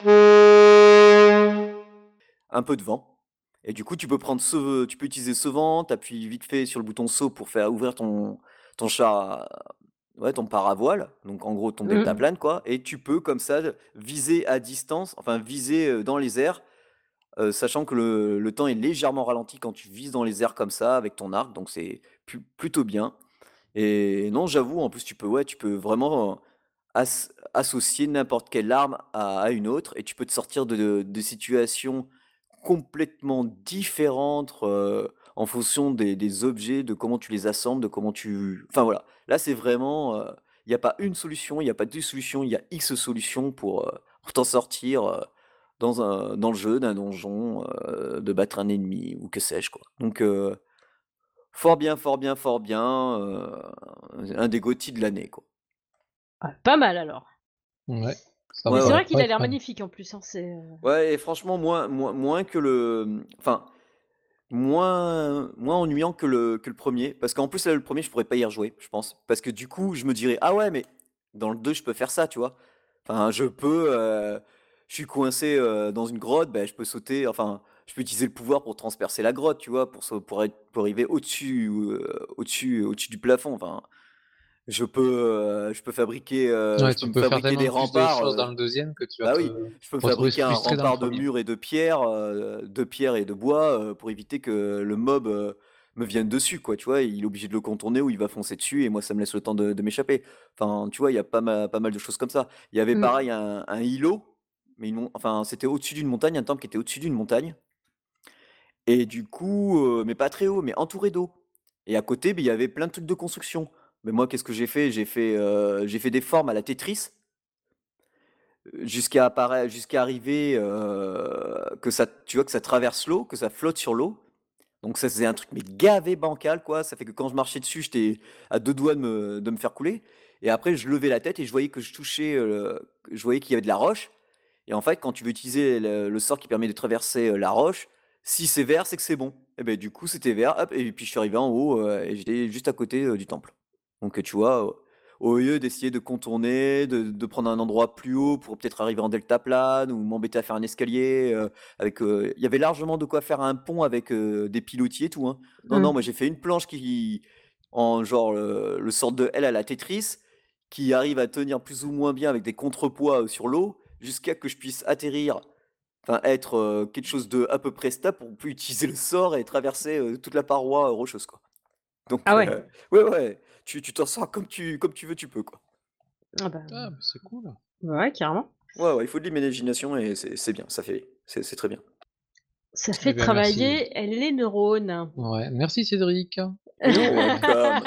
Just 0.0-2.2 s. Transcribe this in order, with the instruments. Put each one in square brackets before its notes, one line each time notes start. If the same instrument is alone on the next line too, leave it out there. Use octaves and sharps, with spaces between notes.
[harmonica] G#3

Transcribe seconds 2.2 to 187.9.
un peu de vent. Et du coup, tu peux prendre ce, tu peux utiliser ce vent, t'appuies vite fait sur le bouton saut pour faire ouvrir ton, ton char, ouais, ton paravoile, donc en gros ton Mhm. deltaplane quoi, et tu peux comme ça viser à distance, enfin viser euh, dans les airs, euh, sachant que le, le temps est légèrement ralenti quand tu vises dans les airs comme ça avec ton arc, donc c'est plutôt bien. Et non, j'avoue, en plus tu peux, ouais, tu peux vraiment euh, as- associer n'importe quelle arme à, une autre, et tu peux te sortir de, situations complètement différentes euh, en fonction des, objets, de comment tu les assembles, de comment tu... Enfin voilà, là c'est vraiment... euh, Il n'y a pas une solution, il n'y a pas deux solutions, il y a X solutions pour, euh, t'en sortir euh, dans, un, dans le jeu d'un donjon, euh, de battre un ennemi ou que sais-je quoi. Donc euh, fort bien, fort bien, fort bien, euh, un des GOTY de l'année quoi. Ah, pas mal alors. Ouais. C'est ouais. vrai qu'il a l'air magnifique en plus. Hein, c'est, euh, Ouais, et franchement, moins, moins, moins que le. Enfin, moins, moins ennuyant que le, que le premier. Parce qu'en plus, là, le premier, je pourrais pas y rejouer, je pense. Parce que du coup, je me dirais, ah ouais, mais dans le 2, je peux faire ça, tu vois. Enfin, je peux. euh, je suis coincé euh, dans une grotte, ben, je peux sauter. Enfin, je peux utiliser le pouvoir pour transpercer la grotte, tu vois, pour, pour, être, pour arriver au-dessus, euh, au-dessus, au-dessus du plafond. Enfin, je peux, euh, je peux fabriquer, euh, Ouais, je tu peux me fabriquer des remparts. de dans le deuxième que tu vas bah te oui, je peux fabriquer un rempart de murs et de pierres, euh, de pierres et de bois euh, pour éviter que le mob euh, me vienne dessus, quoi. Tu vois, il est obligé de le contourner ou il va foncer dessus et moi ça me laisse le temps de, de m'échapper. Enfin, tu vois, il y a pas mal, pas mal de choses comme ça. Il y avait Mm. pareil un, un îlot, mais une enfin c'était au-dessus d'une montagne, un temple qui était au-dessus d'une montagne. Et du coup, mais pas très haut, mais entouré d'eau. Et à côté, ben, il y avait plein de trucs de construction. Mais moi, qu'est-ce que j'ai fait? J'ai fait, j'ai fait des formes à la Tetris jusqu'à jusqu'à arriver que ça, tu vois, que ça traverse l'eau, que ça flotte sur l'eau. Donc ça faisait un truc mais gavé bancal quoi. Ça fait que quand je marchais dessus, j'étais à deux doigts de me, de me faire couler. Et après, je levais la tête et je voyais que je touchais, je voyais qu'il y avait de la roche. Et en fait, quand tu veux utiliser le, sort qui permet de traverser la roche, si c'est vert, c'est que c'est bon. Et ben du coup, c'était vert. Hop, et puis je suis arrivé en haut euh, et j'étais juste à côté euh, du temple. Donc tu vois, au lieu d'essayer de contourner, de, de prendre un endroit plus haut pour peut-être arriver en deltaplane ou m'embêter à faire un escalier, euh, avec, il y avait largement de quoi faire un pont avec des pilotis et tout. Hein. Non, Mm. non, moi j'ai fait une planche qui, en genre le, sort de L à la Tetris, qui arrive à tenir plus ou moins bien avec des contrepoids sur l'eau, jusqu'à que je puisse atterrir, enfin être euh, quelque chose de à peu près stable pour plus utiliser le sort et traverser euh, toute la paroi euh, rocheuse quoi. Donc Ah ouais. euh, ouais ouais, tu tu t'en sors comme tu comme tu veux, tu peux quoi. ah bah, Ah, mais c'est cool. ouais, carrément. Ouais ouais, il faut de l'imagination et c'est c'est bien, ça fait c'est c'est très bien. Ça fait ben, travailler les neurones. Ouais, merci Cédric.